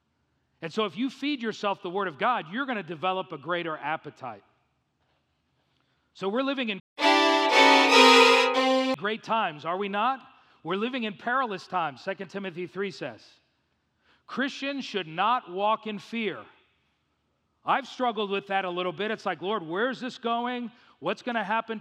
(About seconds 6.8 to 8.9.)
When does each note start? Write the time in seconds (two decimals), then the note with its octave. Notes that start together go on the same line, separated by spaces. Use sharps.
6.99 D4 E4 G4
7.51 C#4 D#4 F#4 G4 A4 B4
7.89 C4 G#4 A#4 B4 D#6 E6
8.55 C4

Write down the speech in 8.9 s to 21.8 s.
great times, are we not? We're living in perilous times, 2 Timothy 3 says. Christians should not walk in fear. I've struggled with that a little bit. It's like, Lord, where's this going? What's going to happen